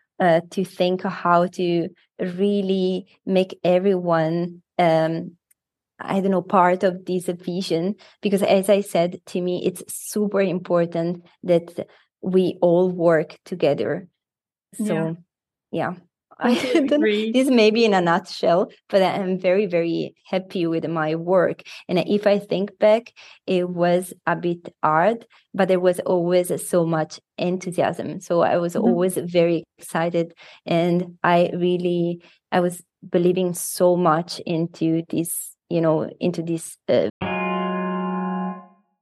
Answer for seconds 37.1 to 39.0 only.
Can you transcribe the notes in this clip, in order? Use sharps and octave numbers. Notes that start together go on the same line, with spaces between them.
F#3 G#3 F4